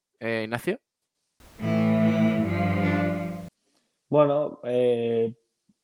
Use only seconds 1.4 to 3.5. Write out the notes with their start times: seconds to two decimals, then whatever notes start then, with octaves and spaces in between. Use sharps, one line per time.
1.60 A2 E3 E4
2.01 E4
2.41 G2 F3
2.82 D4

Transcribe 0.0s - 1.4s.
eh, Ignacio?